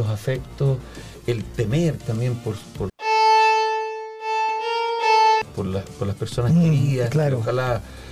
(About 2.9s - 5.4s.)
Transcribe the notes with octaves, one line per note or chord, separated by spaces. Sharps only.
A4
A4
A#4
A4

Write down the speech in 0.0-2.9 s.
los afectos, el temer también por, por,